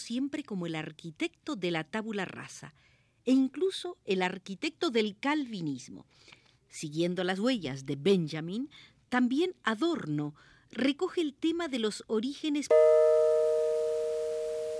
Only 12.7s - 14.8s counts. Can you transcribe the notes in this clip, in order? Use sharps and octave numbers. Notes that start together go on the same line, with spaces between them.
A#4 D#5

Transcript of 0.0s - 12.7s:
siempre como el arquitecto de la tabula rasa e incluso el arquitecto del calvinismo. Siguiendo las huellas de Benjamin, también Adorno recoge el tema de los orígenes